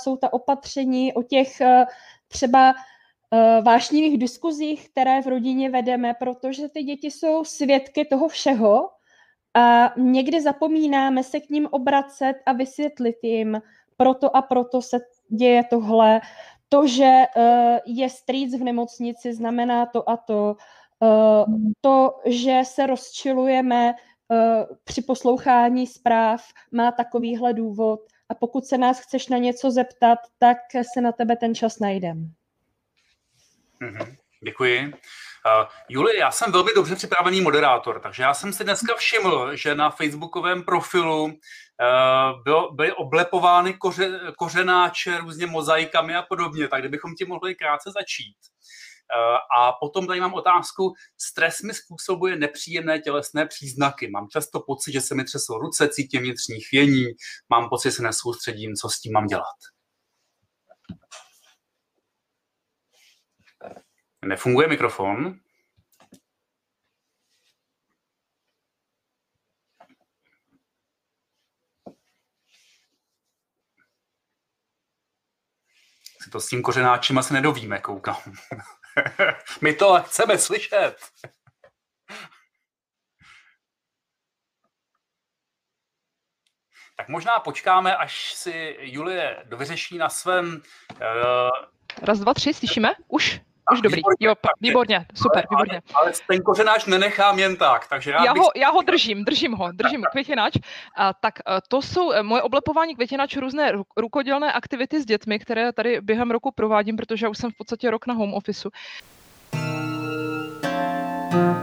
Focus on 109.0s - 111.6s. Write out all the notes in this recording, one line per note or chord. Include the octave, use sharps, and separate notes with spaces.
B2 D#3 A3 E6 F6
F3 C4 D4 E4 C#5 A5 G6
A#2 D#3 F3 G4 A5 D#6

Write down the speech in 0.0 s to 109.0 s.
jsou ta opatření, o těch třeba vášnivých diskuzích, které v rodině vedeme, protože ty děti jsou svědky toho všeho a někdy zapomínáme se k ním obracet a vysvětlit jim, proto a proto se děje tohle, to, že uh, je strýc v nemocnici, znamená to a to. Uh, to, že se rozčilujeme uh, při poslouchání zpráv, má takovýhle důvod. A pokud se nás chceš na něco zeptat, tak se na tebe ten čas najdem. Mm-hmm. Děkuji. Uh, Juli, já jsem velmi dobře připravený moderátor, takže já jsem si dneska všiml, že na facebookovém profilu uh, bylo, byly oblepovány koře, kořenáče různě mozaikami a podobně, tak kdybychom ti mohli krátce začít. Uh, a potom tady mám otázku, stres mi způsobuje nepříjemné tělesné příznaky. Mám často pocit, že se mi třesou ruce, cítím vnitřní chvění, mám pocit, že se nesoustředím, co s tím mám dělat. Nefunguje mikrofon. Si to s tím kořenáčem asi nedovíme, koukám. My to chceme slyšet. Tak možná počkáme, až si Julie dovyřeší na svém... Uh... Raz, dva, tři, slyšíme? Už? Už dobrý, výborně, jo, výborně, super, výborně. Ale, ale ten kořenáč nenechám jen tak, takže já, já, bych... ho, já ho držím, držím ho, držím květináč. A, tak a, to jsou e, moje oblepování květináčů různé rukodělné aktivity s dětmi, které tady během roku provádím, protože já už jsem v podstatě rok na home officeu.